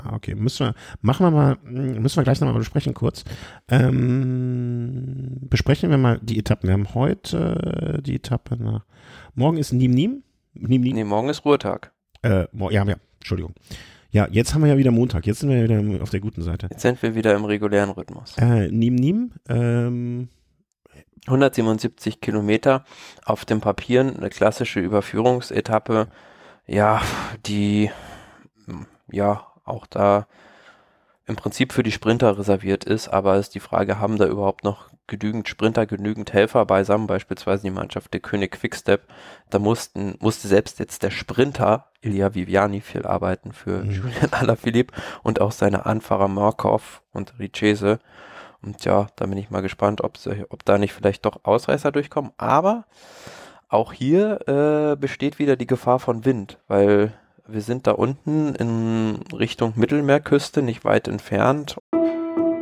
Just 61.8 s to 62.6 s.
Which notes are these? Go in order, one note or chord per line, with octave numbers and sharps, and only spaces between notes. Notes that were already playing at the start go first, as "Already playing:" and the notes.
E4
E4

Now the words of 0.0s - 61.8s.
Ah, okay. Müssen wir, machen wir mal, müssen wir gleich nochmal besprechen kurz. Ähm, besprechen wir mal die Etappen. Wir haben heute die Etappe nach, morgen ist Nim Nim? Nim Nim? Nee, morgen ist Ruhetag. Äh, ja, ja, Entschuldigung. Ja, jetzt haben wir ja wieder Montag. Jetzt sind wir ja wieder auf der guten Seite. Jetzt sind wir wieder im regulären Rhythmus. Äh, Nim Nim, ähm, 177 Kilometer auf dem Papier, eine klassische Überführungsetappe ja, die ja auch da im Prinzip für die Sprinter reserviert ist, aber ist die Frage, haben da überhaupt noch genügend Sprinter, genügend Helfer beisammen, beispielsweise die Mannschaft der König Quickstep, da mussten, musste selbst jetzt der Sprinter Ilya Viviani viel arbeiten für mhm. Julian Alaphilippe und auch seine Anfahrer Markov und Richese. Und ja, da bin ich mal gespannt, ob, ob da nicht vielleicht doch Ausreißer durchkommen. Aber auch hier äh, besteht wieder die Gefahr von Wind, weil wir sind da unten in Richtung Mittelmeerküste, nicht weit entfernt.